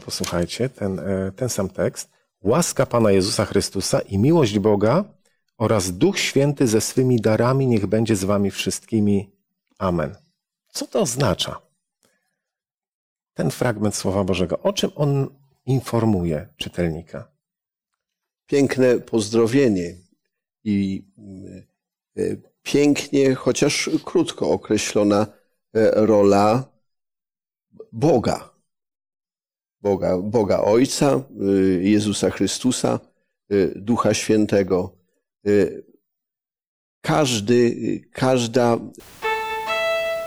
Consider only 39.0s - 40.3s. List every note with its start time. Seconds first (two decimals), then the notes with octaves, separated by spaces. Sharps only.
39.22 A4
39.66 E5